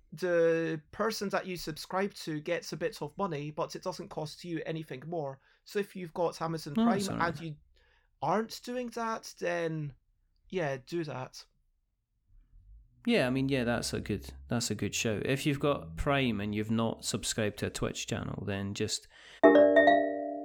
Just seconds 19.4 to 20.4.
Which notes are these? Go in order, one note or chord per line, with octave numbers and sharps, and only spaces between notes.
D4 G4 A#4 E5
D5
E5
F5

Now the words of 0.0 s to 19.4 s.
the person that you subscribe to gets a bit of money, but it doesn't cost you anything more. So if you've got Amazon Oh, Prime alright. and you aren't doing that, then yeah, do that. Yeah, I mean, yeah, that's a good that's a good shout. If you've got Prime and you've not subscribed to a Twitch channel, then just